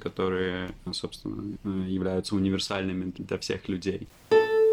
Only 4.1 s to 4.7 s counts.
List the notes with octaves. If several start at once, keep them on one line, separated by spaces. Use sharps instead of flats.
A4